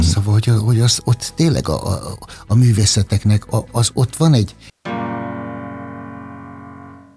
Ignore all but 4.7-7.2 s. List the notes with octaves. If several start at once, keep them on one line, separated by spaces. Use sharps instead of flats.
F#1 A#2 G3 A#3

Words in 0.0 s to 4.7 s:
Mm. Szóval, hogy, hogy az, ott tényleg a, a, a művészeteknek a, az ott van egy